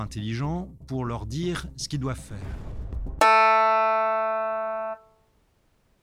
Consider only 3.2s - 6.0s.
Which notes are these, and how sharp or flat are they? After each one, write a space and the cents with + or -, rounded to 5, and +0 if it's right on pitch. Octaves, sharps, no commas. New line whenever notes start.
A3 +5